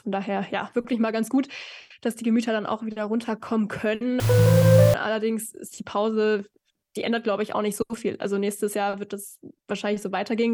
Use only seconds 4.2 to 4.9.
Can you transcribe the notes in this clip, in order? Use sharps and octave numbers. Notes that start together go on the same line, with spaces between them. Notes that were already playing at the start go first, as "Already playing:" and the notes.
Already playing: A2
B4
E3
C5
A2 C5
D5